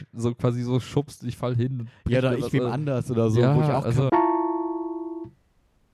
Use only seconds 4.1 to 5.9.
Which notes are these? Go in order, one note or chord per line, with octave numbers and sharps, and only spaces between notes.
E4 F4 A5 A#5 C#6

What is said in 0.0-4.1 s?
so quasi so schubst und ich fall hin. Und Ja, oder mir ich wem anders oder so, Ja, wo ich auch also, keinen